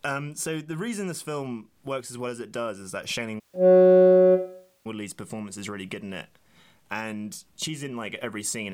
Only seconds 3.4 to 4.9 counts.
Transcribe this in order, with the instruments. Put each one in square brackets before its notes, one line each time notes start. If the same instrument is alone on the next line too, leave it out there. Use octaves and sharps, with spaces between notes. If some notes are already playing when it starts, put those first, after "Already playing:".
[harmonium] F#3